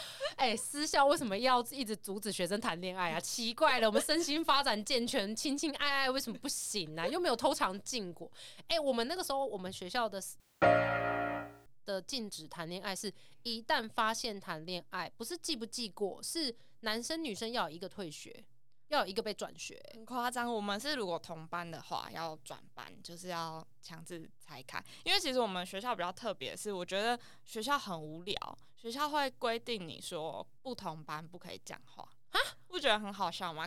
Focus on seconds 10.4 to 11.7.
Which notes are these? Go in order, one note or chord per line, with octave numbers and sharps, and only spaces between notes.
A#1 C#5 D#5 F5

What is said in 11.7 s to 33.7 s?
的禁止谈恋爱是，一旦发现谈恋爱，不是记不记过，是男生女生要有一个退学，要有一个被转学。很夸张，我们是如果同班的话要转班，就是要强制拆开。因为其实我们学校比较特别，是我觉得学校很无聊，学校会规定你说不同班不可以讲话啊，不觉得很好笑吗？